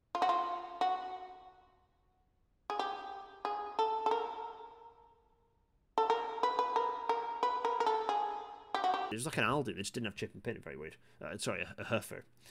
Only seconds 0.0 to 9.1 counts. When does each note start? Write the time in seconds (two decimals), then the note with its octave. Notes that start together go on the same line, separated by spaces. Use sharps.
0.15 F4
0.22 F#4
0.29 F4
0.81 F#4
2.70 G#4
2.79 G4
3.45 G#4
3.79 A4
4.06 A4
4.11 A#4
5.98 A4
6.10 A#4
6.43 B4
6.59 B4
6.76 A#4
7.09 A#4
7.43 B4
7.65 A#4
7.80 A#4
7.86 A4
8.09 G#4
8.74 G4
8.84 F#4
8.94 G4